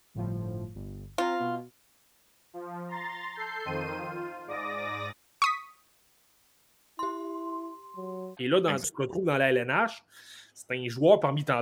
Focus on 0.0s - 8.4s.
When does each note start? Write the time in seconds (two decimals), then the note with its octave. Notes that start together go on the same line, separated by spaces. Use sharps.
0.14 G1 A2 F3
0.75 G1
1.18 C4 F4 A#5
1.39 B2
2.54 F3
2.88 A#5 C6 A6
3.35 A4 G6 C7
3.65 F2 D#3 C5 D#7
3.98 F4
4.47 G#2 D5 D6 D#6 A#6
5.42 C#6 D#6 B6
6.99 E4 G4 C6
7.96 F#3